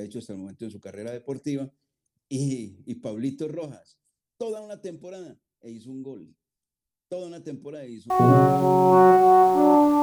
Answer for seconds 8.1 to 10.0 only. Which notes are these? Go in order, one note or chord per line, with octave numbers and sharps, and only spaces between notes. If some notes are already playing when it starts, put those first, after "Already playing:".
Already playing: F#4
B2
C#3 F#3
F#3
F#4
F#3
D4